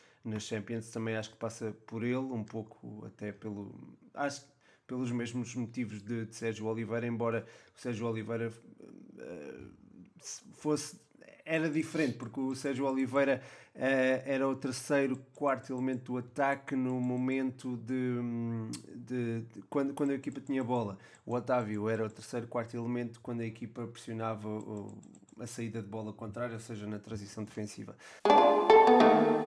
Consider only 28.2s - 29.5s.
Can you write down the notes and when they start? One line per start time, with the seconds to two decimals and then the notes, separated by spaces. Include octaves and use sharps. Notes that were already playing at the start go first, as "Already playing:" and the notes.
28.25 G#3 D4
28.38 F4
28.70 A4
28.87 B3
29.00 D#3 A3 A#3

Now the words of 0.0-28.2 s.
nas Champions também acho que passa por ele, um pouco até pelo. Acho pelos mesmos motivos de, de Sérgio Oliveira, embora o Sérgio Oliveira uh, fosse era diferente, porque o Sérgio Oliveira uh, era o terceiro, quarto elemento do ataque no momento de, de, de, quando, quando a equipa tinha bola. O Otávio era o terceiro, quarto elemento quando a equipa pressionava o, a saída de bola contrária, ou seja, na transição defensiva.